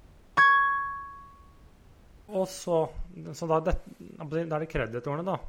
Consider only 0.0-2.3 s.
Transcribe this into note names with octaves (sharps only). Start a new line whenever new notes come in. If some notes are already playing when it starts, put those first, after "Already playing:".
C#6 G#6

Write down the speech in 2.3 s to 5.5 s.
Og så, så da, det, da er det kreditorene, da.